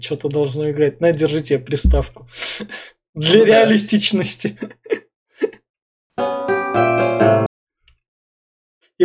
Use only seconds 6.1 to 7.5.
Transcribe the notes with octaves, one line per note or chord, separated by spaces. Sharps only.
B3 C#4
G4
A#2 E5 G5
C#4 C5
A2 C3 A3 A#3